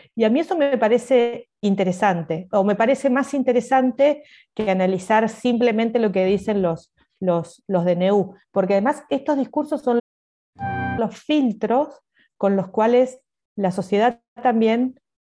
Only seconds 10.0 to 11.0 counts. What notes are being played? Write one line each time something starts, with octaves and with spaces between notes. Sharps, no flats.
F#2 B2 G5